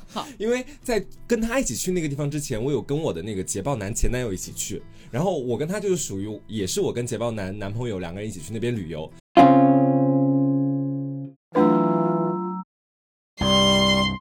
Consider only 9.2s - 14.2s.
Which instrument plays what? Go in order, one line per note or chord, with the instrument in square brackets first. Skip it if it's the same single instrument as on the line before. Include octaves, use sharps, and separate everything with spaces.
[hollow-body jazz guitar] C#3 C4 C#4 F4
[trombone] E3 [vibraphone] F#3 A#5 E6 [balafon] A3 D4 B4 [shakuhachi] F4
[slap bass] C2 G2 [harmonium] G3 [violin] C6